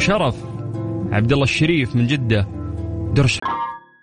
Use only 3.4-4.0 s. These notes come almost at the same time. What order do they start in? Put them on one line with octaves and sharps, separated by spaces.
G#6 C6 A#5 D6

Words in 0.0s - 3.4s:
شرف عبد الله الشريف من جدة. درجة